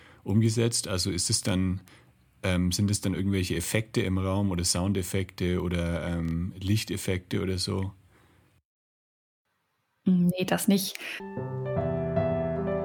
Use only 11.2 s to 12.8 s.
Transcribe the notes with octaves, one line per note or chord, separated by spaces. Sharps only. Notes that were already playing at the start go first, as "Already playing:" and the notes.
Already playing: G3 A5
C3
D5
E2 E5
E2 E5
G3 E5
D5